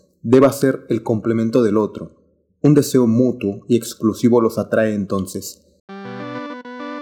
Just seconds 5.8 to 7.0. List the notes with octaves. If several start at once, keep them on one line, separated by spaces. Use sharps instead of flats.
G3
B2
D4
B3
B3
B3
D4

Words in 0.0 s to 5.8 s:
deba ser el complemento del otro. Un deseo mutuo y exclusivo los atrae entonces,